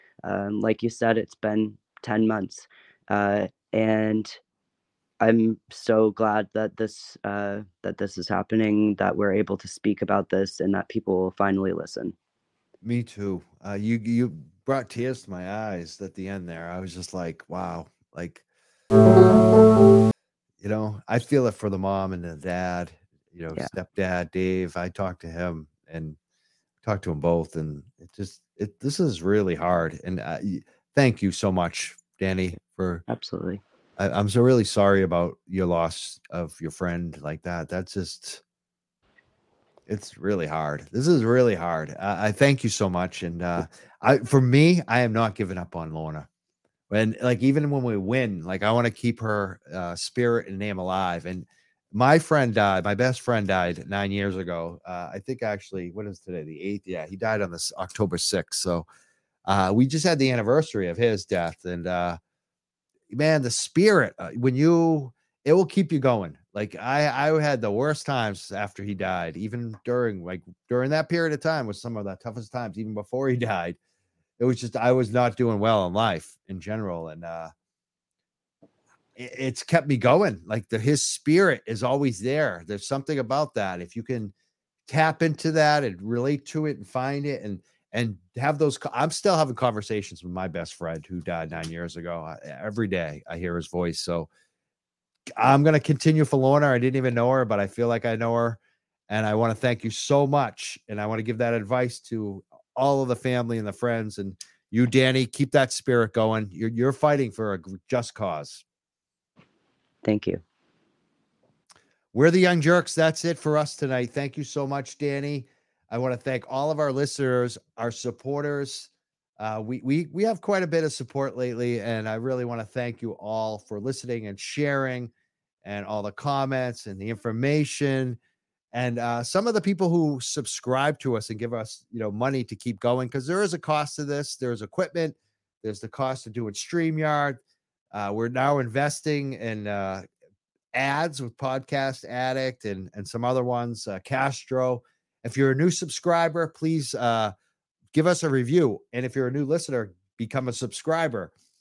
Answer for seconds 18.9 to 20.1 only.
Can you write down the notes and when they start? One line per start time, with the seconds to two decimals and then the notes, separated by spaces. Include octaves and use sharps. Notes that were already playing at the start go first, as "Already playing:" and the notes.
Already playing: A2 G4
19.06 F#3
19.17 F#4
19.29 A2
19.53 A3 A4
19.76 A2 G4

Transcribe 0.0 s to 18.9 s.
um, like you said, it's been 10 months. Uh, and I'm so glad that this uh, that this is happening, that we're able to speak about this, and that people will finally listen. Me too. Uh, you you brought tears to my eyes at the end there. I was just like, wow, like,